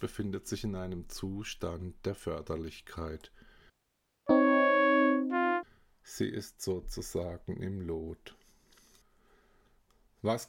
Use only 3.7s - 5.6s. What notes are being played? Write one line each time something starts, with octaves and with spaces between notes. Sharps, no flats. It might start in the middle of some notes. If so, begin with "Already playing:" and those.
C4 D#4 C#5
F4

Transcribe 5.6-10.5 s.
Sie ist sozusagen im Lot. Was